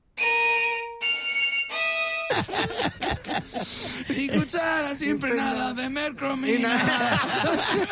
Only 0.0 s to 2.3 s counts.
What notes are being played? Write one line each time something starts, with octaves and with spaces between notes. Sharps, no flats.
A#4 D#7
F6 C#7
E5 D#6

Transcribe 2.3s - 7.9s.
y cuchara siempre nada de mercromina.